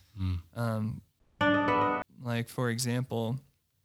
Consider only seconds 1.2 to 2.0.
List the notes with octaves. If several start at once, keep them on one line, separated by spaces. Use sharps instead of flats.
D4 D5
D#5
B3 E5
D#5